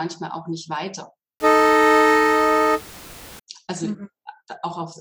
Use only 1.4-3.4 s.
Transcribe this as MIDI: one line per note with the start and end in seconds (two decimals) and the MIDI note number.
1.43 2.74 63
1.43 2.74 69
1.43 2.74 75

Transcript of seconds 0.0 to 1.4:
manchmal auch nicht weiter.